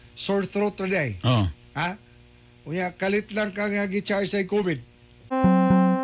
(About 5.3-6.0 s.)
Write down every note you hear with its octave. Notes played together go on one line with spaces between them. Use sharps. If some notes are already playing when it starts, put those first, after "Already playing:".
Already playing: C4
F#3
F#3